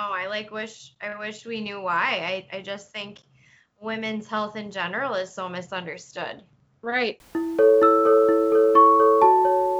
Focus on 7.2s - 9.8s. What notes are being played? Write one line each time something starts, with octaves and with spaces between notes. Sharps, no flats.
E4
A4 C#5
E4 E6
A4 C#5
E4
A4 C#5
E4 C#6
A4 C#5
F#4 A5
C#5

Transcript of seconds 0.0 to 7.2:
I like wish I wish we knew why. I I just think women's health in general is so misunderstood. right?